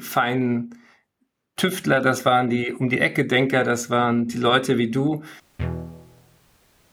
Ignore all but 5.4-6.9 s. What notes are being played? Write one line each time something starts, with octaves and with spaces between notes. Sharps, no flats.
E2 B2 E3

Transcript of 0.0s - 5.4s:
feinen Tüftler, das waren die um die Ecke Denker, das waren die Leute wie du,